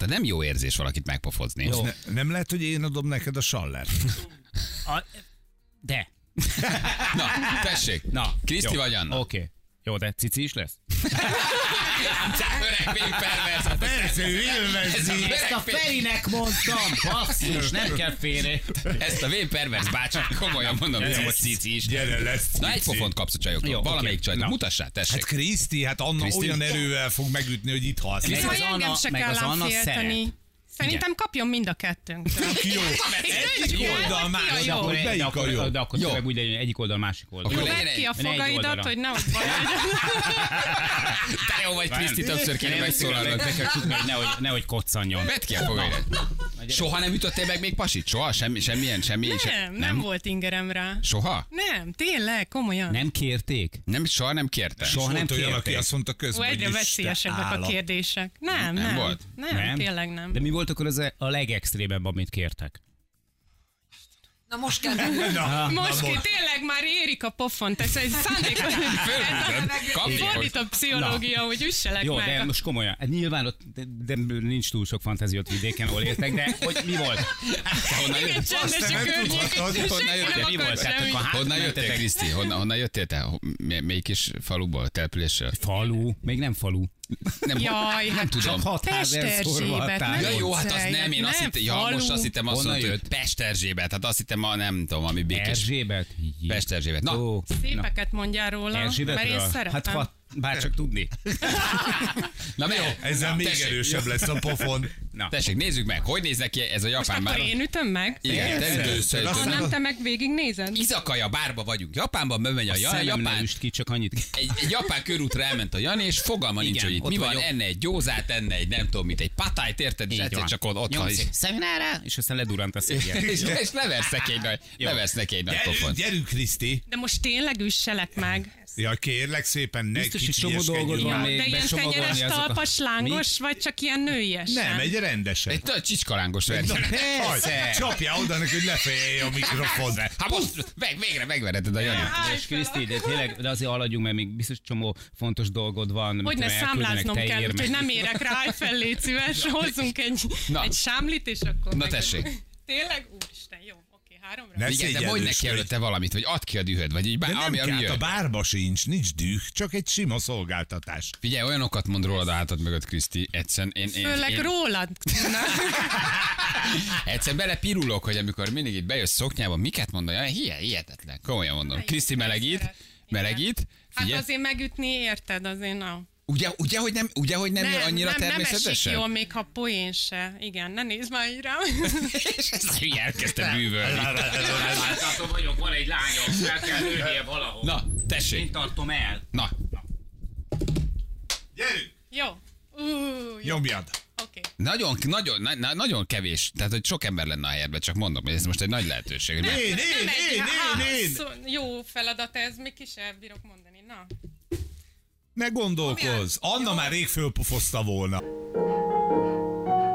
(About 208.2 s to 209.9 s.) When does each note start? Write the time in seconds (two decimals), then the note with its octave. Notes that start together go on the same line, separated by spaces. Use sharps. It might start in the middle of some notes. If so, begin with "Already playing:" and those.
Already playing: D#2 D#3 G#3 A#4
208.54 F#2 F3 G#3 A#4
208.66 G#4
208.90 G#4
209.10 G#2 F3 G#3 A#4
209.66 A#2 F#3 F#4 F#5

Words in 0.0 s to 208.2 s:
Tehát nem jó érzés valakit megpofozni. Jó. Ne, nem lehet, hogy én adom neked a sallert. A, de. Na, tessék. Na. Kriszti jó. vagy Anna? Oké. Okay. Jó, de cici is lesz? Még pervers. hát Persze, ő élvezi. öreg A Ferinek mondtam, basszus, nem kell félre. Ezt a vén pervers bácsi, komolyan mondom, ez a cici is. Gyere, lesz. Na egy cici. pofont kapsz a csajoktól. Jó, Valamelyik oké. csajnak. Na. Mutass rá, tessék. Hát Kriszti, hát Anna Kriszti? olyan erővel fog megütni, hogy itt halsz. Meg az Anna- meg kell az Anna félteni. Szerintem kapjon mind a kettőnktől. Jó. Egyik oldal, másik oldal. Melyik a akkor, jó? de akkor Jó. tényleg úgy legyen, hogy egyik oldal, másik oldal. Jó, legyen vedd ki a fogaidat, hogy nehogy legyen. Te jó vagy, Kriszti, többször kéne Nem, megszólalnod. Be kell csukni, hogy nehogy, nehogy koccanjon. Vedd ki a fogaidat. Soha nem ütöttél meg még pasit? Soha? Semmi, semmilyen, semmi? Nem, nem volt ingerem rá. Soha? Nem, tényleg, komolyan. Nem kérték? Nem, soha nem kérte. Soha nem Volt olyan, aki kérték. azt mondta közben, hogy egyre veszélyesebbek a kérdések. Nem, Nem nem. volt? Nem, tényleg nem. De mi volt akkor az a legextrémebb, amit kértek? Na most kell Na, Most na, ki tényleg már érik a pofont, ez egy szándékos. Egy Fordított pszichológia, hogy üsselek Jó, meg. de most komolyan. Hát Nyilván ott de, de nincs túl sok fantázia ott vidéken, ahol éltek, de hogy mi volt? Te honnan csendes Azt a nem környék, tudhatod, honnan jöttél? Mi volt? Tehát hát Honnan jöttél? Kriszti? Honnan, jöttél te? Melyik kis faluból, településről? Falu, még nem falu. Nem, Jaj, nem hát tudom. Csak 6000 szorva a Pesterzsébet, táj. Ja, jó, hát az nem, én azt Nem, hittem, ja, most azt hittem azt mondta, hogy jött? Pesterzsébet, hát azt hittem, ma nem tudom, ami békés. Erzsébet? Pesterzsébet. Na, Szépeket mondjál róla, mert én Erzsébetről? szeretem. Hát bár csak tudni. na, jó, Ezzel még tessék, erősebb lesz a pofon. Na. Tessék, nézzük meg, hogy néz neki ez a japán bár. én ütöm meg? Igen, te ütősz, te Azt ütősz. Ha mondom, nem, te meg végig nézed? Izakaja bárba vagyunk. Japánban bemegy a, A ja, szemem nem japán, üst ki, csak annyit. egy, egy japán körútra elment a Jani, és fogalma nincs, Igen, hogy itt mi van, enne egy gyózát, enne egy nem tudom mit, egy patájt, érted, és Így egyszer van. csak ott, ott van. Szeminára, és aztán ledurrant a székje. és, leversz neki egy nagy, leversz neki egy nagy pofont. gyerünk, Kriszti. De most tényleg üsselek meg. Ja, kérlek szépen, ne Biztos, hogy csomó dolgod van még de ilyen azokat. talpas lángos, vagy csak ilyen nőiesen? Nem, egy rendesen. Egy csicskalángos. Persze. Csapja oda neki, hogy lefejelje a mikrofon. Hát most meg, végre megvereted a Jani. És Kriszti, de tényleg, de azért haladjunk, mert még biztos csomó fontos dolgod van. Hogy ne számláznom kell, meg- nem érek rá, fel, légy szíves, hozzunk egy, egy sámlit, és akkor... Na tessék. Tényleg? Úristen, jó, háromra. Ne Igen, de mondj neki előtte valamit, vagy add ki a dühöd, vagy így bár, De nem ami, kell, a bárba sincs, nincs düh, csak egy sima szolgáltatás. Figyelj, olyanokat mond rólad a hátad mögött, Kriszti, egyszerűen én, én, Főleg én, rólad. Na, egyszer belepirulok, hogy amikor mindig itt bejössz szoknyában, miket mondani, hihet, hihetetlen, komolyan mondom. Kriszti melegít, melegít, Hát azért megütni, érted, azért na. Ugye, ugye, hogy nem, ugye, hogy nem, jön annyira nem, nem esik természetesen? jól, még ha poén se. Igen, ne nézd már így rám. És ez hülye elkezdte bűvölni. Látható vagyok, van egy lányom, fel kell nőnie valahol. Na, tessék, Én tartom el. na, Gyerünk! Jó. Jó. Nyomjad! Oké. nagyon, nagyon, na, na, nagyon kevés, tehát hogy sok ember lenne a helyedben, csak mondom, hogy ez most egy nagy lehetőség. Én, én, Nem én, én, én! szó- Jó feladat ez, még ki sem bírok mondani. Na. Ne gondolkozz! Anna már rég fölpofozta volna.